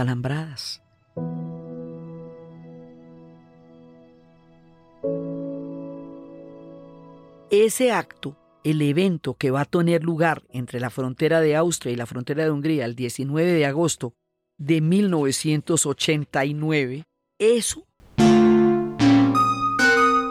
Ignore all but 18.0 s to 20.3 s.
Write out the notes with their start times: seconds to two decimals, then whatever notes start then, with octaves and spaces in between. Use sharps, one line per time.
18.18 D3 A3 F4
18.99 A#2 G3 C4 C#4
19.35 D#6
19.79 C4 A#4 F#6 C#7
19.97 D#6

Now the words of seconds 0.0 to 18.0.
alambradas. Ese acto el evento que va a tener lugar entre la frontera de Austria y la frontera de Hungría el 19 de agosto de 1989, eso